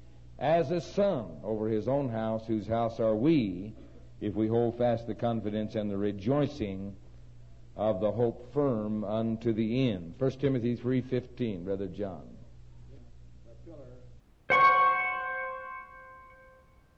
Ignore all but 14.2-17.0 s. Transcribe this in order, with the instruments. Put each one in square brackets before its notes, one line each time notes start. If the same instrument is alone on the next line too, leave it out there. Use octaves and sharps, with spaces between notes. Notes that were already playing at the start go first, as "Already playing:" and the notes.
[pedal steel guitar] C5 F#5 C#6